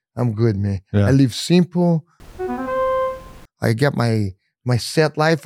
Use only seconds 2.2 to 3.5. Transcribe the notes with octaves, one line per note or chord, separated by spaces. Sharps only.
F#4
B3
C4
C5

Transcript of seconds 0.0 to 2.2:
I'm good, man. Yeah. I live simple.